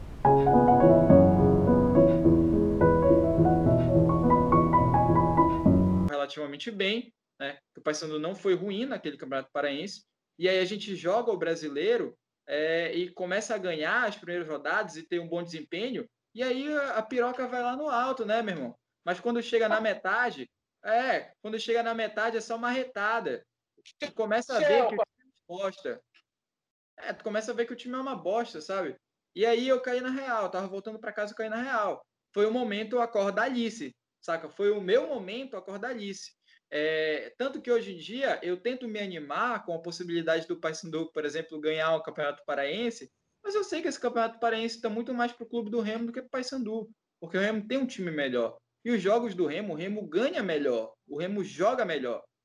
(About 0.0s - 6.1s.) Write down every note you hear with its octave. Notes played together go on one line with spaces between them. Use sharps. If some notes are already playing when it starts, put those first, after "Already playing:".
C#3 G#5
F#5
B3
F#5
E3 C#5
E5
F#2 C#5
C#3
B3
E3 C#5
E2
G#3
E2 B4
C#5
E3
E5
E2
F#5
B2 E5
C#5
E2
C#6
B3
B5
E2 C#6
B5
B2
G#5
E2
B5
E3 B5
F#2